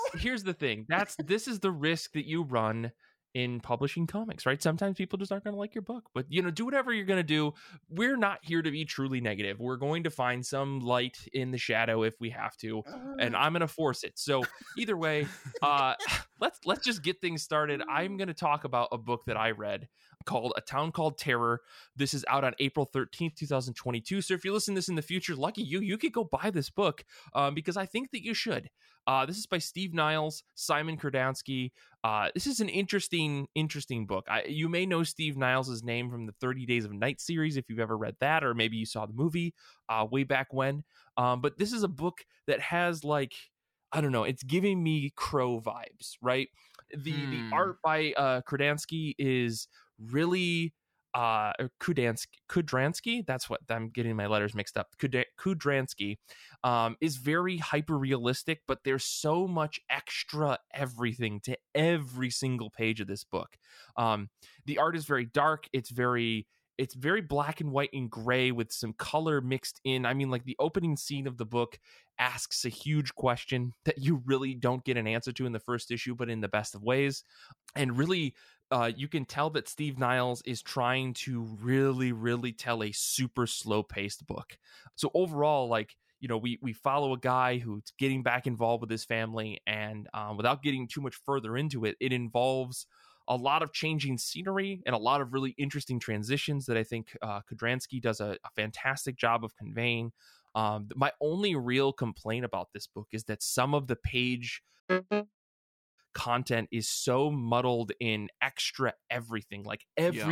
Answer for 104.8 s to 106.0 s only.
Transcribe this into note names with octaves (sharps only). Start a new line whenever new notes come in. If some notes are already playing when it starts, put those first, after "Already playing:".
F#3
G#3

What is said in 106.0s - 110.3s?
content is so muddled in extra everything. Like every yeah.